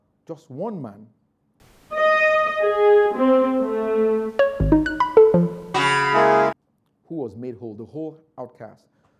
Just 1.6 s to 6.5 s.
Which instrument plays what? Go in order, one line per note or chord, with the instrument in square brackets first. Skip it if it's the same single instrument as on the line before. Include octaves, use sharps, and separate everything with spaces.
[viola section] D#5
G#4
C4
A3
[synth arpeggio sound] C#5
G#1
D#4
F#6
B5
A4
F3
[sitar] C#3 F#4 [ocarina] B5
[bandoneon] G#3 A#3 E4 [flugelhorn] G#4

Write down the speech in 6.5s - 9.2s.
who was made whole, the whole outcast,